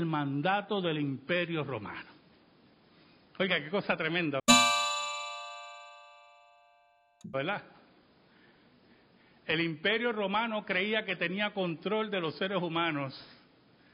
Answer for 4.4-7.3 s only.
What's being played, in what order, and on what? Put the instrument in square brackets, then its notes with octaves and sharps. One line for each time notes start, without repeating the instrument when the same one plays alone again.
[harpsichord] D5 F5 G5 A5 B5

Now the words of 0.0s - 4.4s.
mandato del imperio romano. Oiga, qué cosa tremenda,